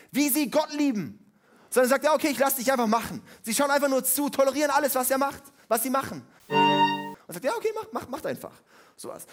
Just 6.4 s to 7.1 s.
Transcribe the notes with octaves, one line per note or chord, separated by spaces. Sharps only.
D3 G3 D4 A#5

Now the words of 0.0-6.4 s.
wie sie Gott lieben sondern sagt, ja, okay, ich lasse dich einfach machen. Sie schauen einfach nur zu, tolerieren alles, was er macht, was sie machen.